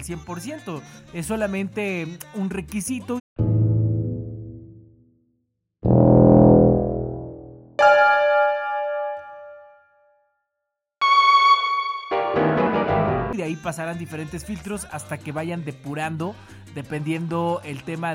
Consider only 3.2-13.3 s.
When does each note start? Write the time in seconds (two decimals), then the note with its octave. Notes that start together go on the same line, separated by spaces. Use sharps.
3.39 B1 E2 A2
5.85 E1 B1
7.79 D5 G#5 F6
11.02 C#6
12.11 F4 G4 A#4 D5
12.36 D#3 A3 B3 C#4 E4
12.57 F#3 A3 G#4 B4
12.73 G#3 A#4 D5
12.88 G#1 E3 E4 G4 F5
13.08 B2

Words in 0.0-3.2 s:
100%. Es solamente un requisito